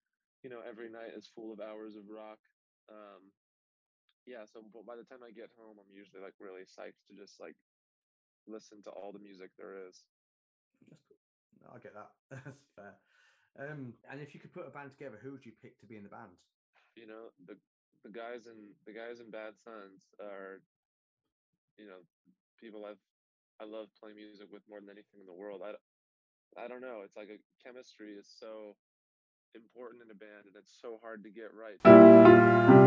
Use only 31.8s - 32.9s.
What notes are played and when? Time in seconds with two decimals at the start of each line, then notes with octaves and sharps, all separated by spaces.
31.85 A#2 G3 E4
32.25 F4
32.68 C3 G3